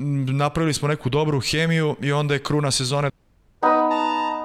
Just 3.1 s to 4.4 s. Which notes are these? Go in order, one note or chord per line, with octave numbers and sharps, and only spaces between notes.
B3 D#4 B4
A5 A#5